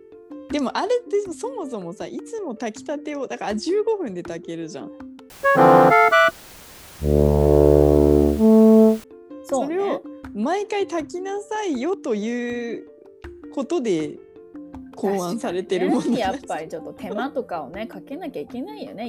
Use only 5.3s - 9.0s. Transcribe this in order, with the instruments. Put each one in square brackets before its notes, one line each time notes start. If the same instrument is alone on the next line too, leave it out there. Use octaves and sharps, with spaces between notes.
[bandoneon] C#5
D3 E3 F3 C4
A4 F5
E5 D6 F#6
[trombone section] D2
A3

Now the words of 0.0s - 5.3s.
でもあれってそもそもさいつも炊きたてをだから15分で炊けるじゃん。